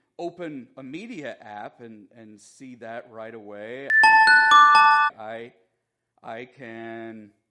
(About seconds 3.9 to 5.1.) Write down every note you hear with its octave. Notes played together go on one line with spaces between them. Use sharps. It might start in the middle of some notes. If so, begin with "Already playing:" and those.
Already playing: A6
A5
F#6
D6
A5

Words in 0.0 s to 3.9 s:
open a media app and, and see that right away.